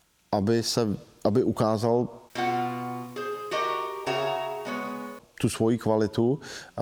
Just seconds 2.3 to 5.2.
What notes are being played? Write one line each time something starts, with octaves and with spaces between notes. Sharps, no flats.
B2 F4 F#5
G#4 C5
F#4 G4 A#4 D#5
C#3 F#4 G#4 C#5 E5 A#5
G#3 B3 C#5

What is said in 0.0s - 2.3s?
aby, se, aby ukázal